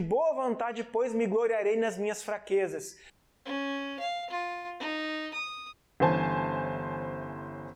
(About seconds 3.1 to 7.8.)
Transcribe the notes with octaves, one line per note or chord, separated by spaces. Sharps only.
C#4
F5
F4
D#4
D#6
G1 E3 C#4 C5 G#5 A5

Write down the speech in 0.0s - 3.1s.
boa vontade, pois, me gloriarei nas minhas fraquezas,